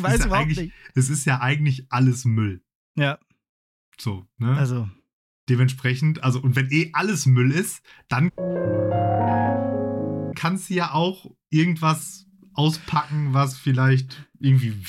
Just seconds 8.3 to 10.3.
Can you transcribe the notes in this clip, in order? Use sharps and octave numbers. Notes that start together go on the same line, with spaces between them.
F3 C#5
C5
G#2
C#5
G#2 F5
F#5
A#3 A#5
G#5
C4 C#5
G#3
D#3